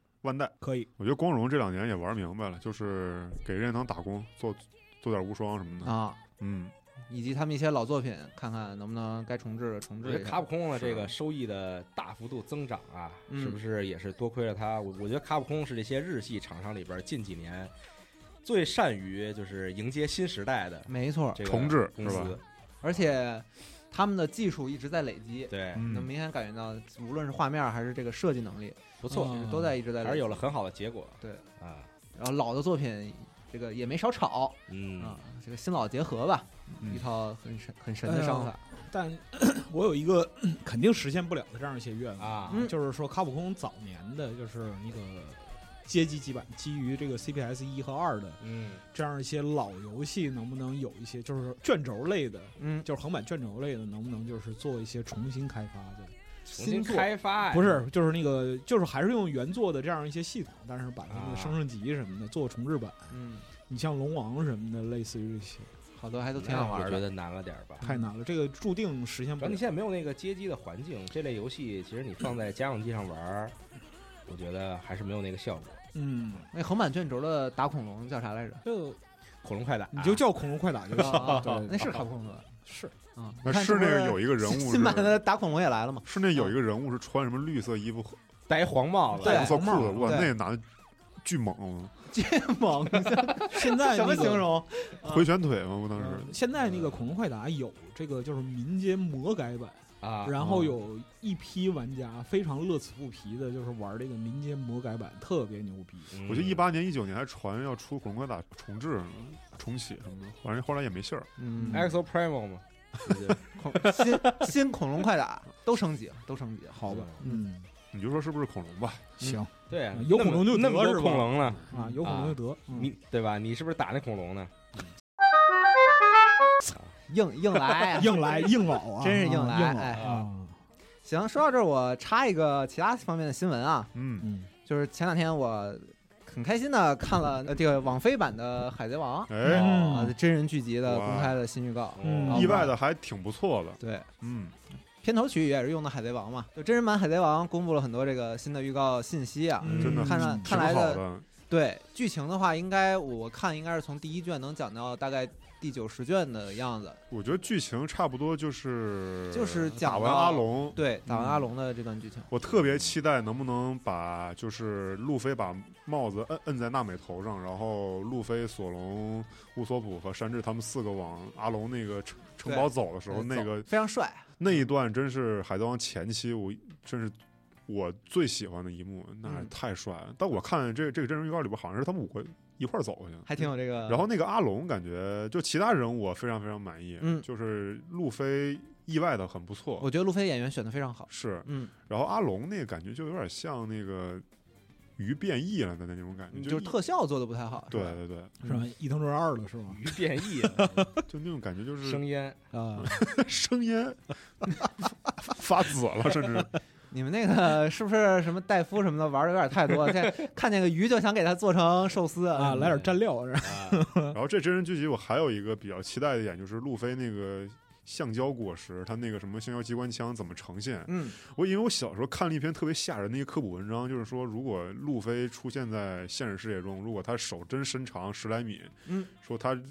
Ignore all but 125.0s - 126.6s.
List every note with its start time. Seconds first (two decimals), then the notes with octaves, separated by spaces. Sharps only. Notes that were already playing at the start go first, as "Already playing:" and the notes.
125.21 G5
125.33 D#5
125.51 F#4
125.64 G5
125.75 C5
125.87 D5
126.01 G#4
126.13 A4
126.25 G#5
126.40 C#5